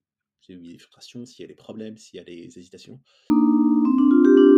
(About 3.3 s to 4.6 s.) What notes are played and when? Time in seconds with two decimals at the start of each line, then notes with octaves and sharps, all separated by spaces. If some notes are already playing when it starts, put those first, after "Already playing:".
Already playing: A#3 D4 D#4
3.85 C4
3.98 D4
4.11 F4
4.25 G4
4.37 D4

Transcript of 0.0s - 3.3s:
s'il y a des frustrations, s'il y a des problèmes, s'il y a des hésitations.